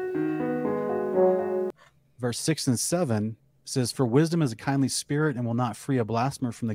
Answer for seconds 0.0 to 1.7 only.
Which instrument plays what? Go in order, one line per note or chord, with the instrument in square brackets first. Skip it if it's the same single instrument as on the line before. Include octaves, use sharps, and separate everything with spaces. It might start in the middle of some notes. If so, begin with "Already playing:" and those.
Already playing: [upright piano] F#4
D#3
B3
G#3
F#4
[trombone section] F#3 [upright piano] G#3
[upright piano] F#4